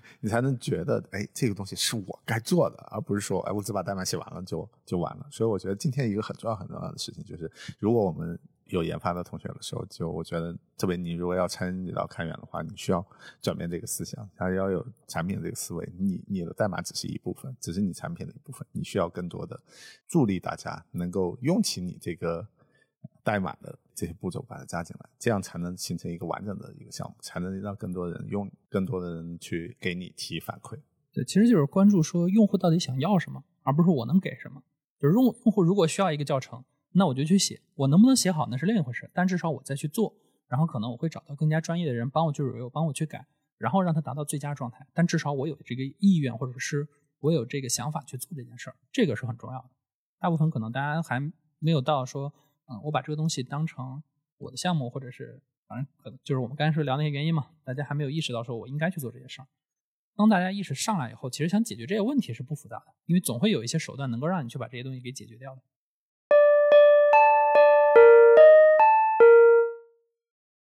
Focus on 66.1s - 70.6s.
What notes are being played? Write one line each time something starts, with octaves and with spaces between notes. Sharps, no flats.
D5
D5
A5
D5
A#4
D#5
A5
A#4